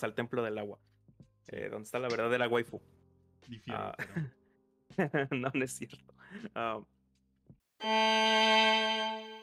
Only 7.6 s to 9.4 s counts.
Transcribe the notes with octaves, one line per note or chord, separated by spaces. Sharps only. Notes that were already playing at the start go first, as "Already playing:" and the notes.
A3 G6